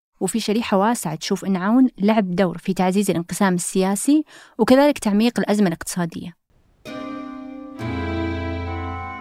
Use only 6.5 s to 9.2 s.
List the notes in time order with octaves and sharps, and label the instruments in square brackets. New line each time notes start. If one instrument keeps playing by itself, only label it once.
[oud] C4 D4 D#5
[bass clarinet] F2 [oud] A#2 G#3 [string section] E4 [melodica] G5
[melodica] C4 F#5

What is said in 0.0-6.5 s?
وفي شريحة واسعة تشوف أن عون لعب دور في تعزيز الانقسام السياسي وكذلك تعميق الأزمة الاقتصادية